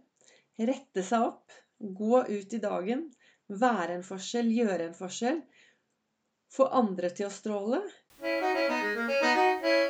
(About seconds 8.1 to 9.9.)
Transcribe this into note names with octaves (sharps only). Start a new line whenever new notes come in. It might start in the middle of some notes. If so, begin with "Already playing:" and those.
C#4 E4
D#4 F#4
C#4 E4
B3 D#4
G#3
A#3
C#4
B3 D#4
D#4 F#4
C#4 E4